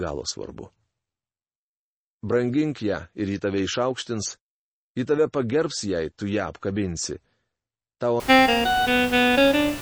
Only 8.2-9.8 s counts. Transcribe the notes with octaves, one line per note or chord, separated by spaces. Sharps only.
C4
A#3
F#5
B3
B3
C#4
D4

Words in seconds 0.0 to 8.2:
galo svarbu. Brangink ją ir į tave išaukštins, į tave pagerbs jai, tu ją apkabinsi. Tau